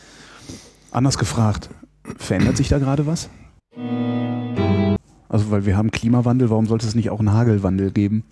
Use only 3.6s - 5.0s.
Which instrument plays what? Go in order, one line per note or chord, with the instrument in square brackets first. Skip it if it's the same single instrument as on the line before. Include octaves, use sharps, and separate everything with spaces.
[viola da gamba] A#2 D#3 B3
[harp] G2 G3 G#3 [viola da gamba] E4